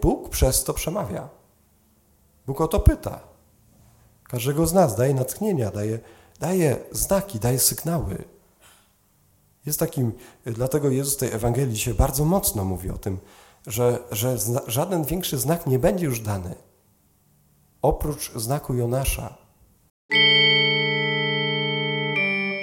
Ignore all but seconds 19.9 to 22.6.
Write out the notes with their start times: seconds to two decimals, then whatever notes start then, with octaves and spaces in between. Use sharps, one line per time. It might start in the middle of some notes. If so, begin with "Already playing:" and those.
20.12 D3 G#3 A4 B6 C#7 G7
22.16 G3 D5 D7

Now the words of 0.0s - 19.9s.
Bóg przez to przemawia. Bóg o to pyta. Każdego z nas daje natchnienia, daje, daje znaki, daje sygnały. Jest takim, dlatego Jezus w tej Ewangelii dzisiaj bardzo mocno mówi o tym, że, że żaden większy znak nie będzie już dany. Oprócz znaku Jonasza.